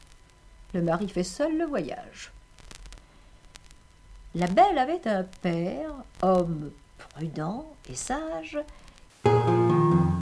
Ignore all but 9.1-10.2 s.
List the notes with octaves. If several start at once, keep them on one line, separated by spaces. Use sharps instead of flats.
A#2 G#4
F3
D#3
F2